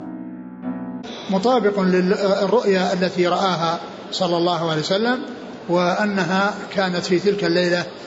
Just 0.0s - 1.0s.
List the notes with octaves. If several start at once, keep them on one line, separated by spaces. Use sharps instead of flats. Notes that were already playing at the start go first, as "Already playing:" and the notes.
Already playing: C2 B2 F#3 D#4 F4
C2 B2 F#3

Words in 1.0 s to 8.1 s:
مطابق للرؤيا التي رآها صلى الله عليه وسلم وأنها كانت في تلك الليلة